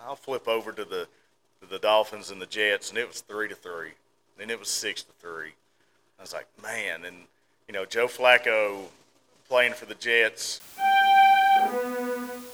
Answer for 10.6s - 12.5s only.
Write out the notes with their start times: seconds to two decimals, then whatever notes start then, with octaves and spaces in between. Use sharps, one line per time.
10.82 G5
11.64 B3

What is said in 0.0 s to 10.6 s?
I'll flip over to the to the Dolphins and the Jets, and it was three to three. Then it was six to three. I was like, man, and you know Joe Flacco playing for the Jets